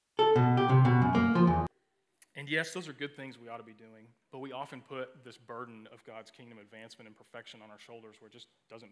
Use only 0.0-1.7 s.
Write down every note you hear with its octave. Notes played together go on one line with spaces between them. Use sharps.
A4
B2
G4
C3
B2
F#2
A#3
F3
E2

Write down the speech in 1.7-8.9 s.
and yes, those are good things we ought to be doing, but we often put this burden of God's kingdom advancement and perfection on our shoulders where it just doesn't